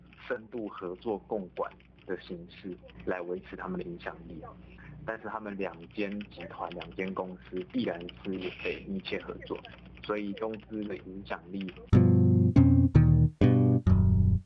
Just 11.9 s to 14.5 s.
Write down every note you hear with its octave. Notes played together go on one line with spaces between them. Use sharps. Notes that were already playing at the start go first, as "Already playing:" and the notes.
G2 B2 F3
F2 B2 C4 C#4
D2 A#2 D#3
G2 B2
D#1 F#2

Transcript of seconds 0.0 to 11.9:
深度合作共管的形式来维持他们的影响力。但是他们两间集团、两间公司必然是得密切合作。所以公司的影响力